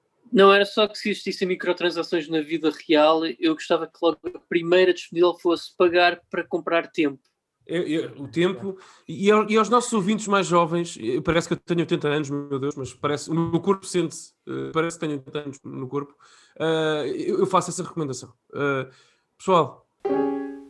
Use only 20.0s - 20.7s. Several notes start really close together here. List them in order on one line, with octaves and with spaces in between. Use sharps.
G4 C#4 G#4